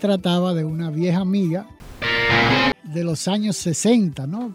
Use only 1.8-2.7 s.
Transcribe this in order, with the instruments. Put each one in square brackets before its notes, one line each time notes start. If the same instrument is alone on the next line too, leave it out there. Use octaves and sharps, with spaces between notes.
[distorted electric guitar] A#4 D5
[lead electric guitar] C#2 A#2
[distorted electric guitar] C4 [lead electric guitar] C#4 G#4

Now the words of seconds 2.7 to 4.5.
de los años 60, ¿no?